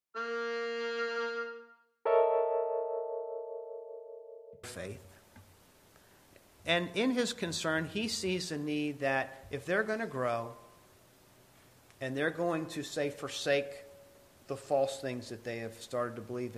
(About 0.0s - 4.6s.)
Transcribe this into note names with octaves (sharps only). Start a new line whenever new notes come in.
A#3 F6
A4 A#4 C#5 D#5 E5 A5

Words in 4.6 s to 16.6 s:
faith. And in his concern, he sees the need that if they're going to grow and they're going to, say, forsake the false things that they have started to believe